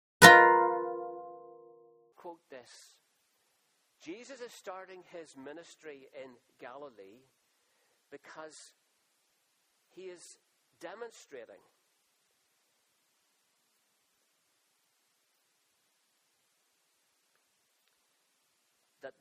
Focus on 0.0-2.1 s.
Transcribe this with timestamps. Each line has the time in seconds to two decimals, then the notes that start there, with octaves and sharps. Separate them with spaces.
0.22 F4 A#4 B4